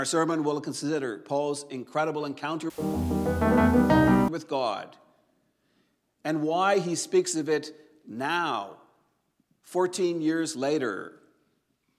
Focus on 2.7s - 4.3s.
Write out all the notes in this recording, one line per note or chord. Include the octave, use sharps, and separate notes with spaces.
D#3 G3
E2
D#3 G3
E2 B3
D#3 G3 A3
B3
E2 A3
D#3 G3 B3
C2 D#4
B2 G3